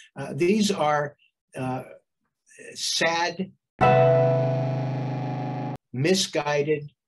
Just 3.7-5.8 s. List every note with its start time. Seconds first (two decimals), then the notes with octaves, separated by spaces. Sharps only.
3.81 C3 D#3 A4 B4 E5 F#5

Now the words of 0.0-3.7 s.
Uh, these are uh, sad,